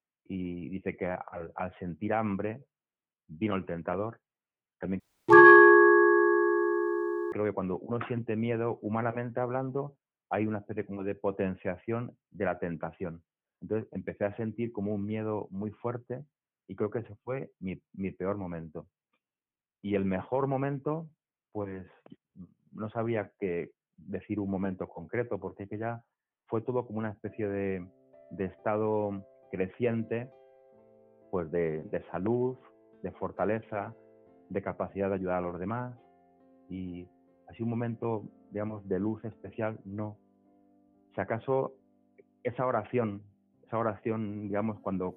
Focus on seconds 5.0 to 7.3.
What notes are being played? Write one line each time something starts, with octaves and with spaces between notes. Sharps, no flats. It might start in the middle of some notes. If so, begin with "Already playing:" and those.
F4 G#4 A5 C#6 D6 G#6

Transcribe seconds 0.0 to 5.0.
Y dice que al, sentir hambre vino el tentador. También